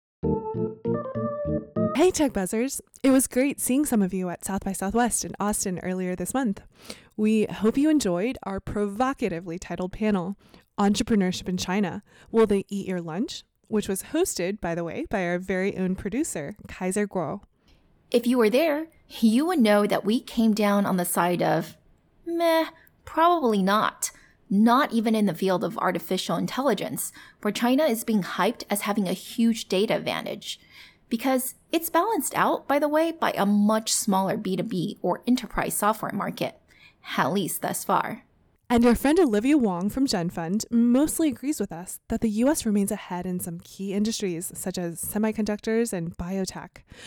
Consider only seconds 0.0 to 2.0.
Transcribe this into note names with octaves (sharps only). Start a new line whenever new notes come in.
D#2 D#3 G3 A#3 A4
A#2 F3 A3
A#2 F3 A#3 A#4
D5
C5
A#2 A3 D5
D#2 D#3 A3
A2 F3 A3 D#5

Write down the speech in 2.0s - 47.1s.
Hey, Tech Buzzers! It was great seeing some of you at South by Southwest in Austin earlier this month. We hope you enjoyed our provocatively titled panel, Entrepreneurship in China Will They Eat Your Lunch? which was hosted, by the way, by our very own producer, Kaiser Kuo. If you were there, you would know that we came down on the side of meh, probably not. Not even in the field of artificial intelligence, where China is being hyped as having a huge data advantage. Because it's balanced out, by the way, by a much smaller B2B or enterprise software market, at least thus far. And our friend Olivia Wong from GenFund mostly agrees with us that the US remains ahead in some key industries such as semiconductors and biotech,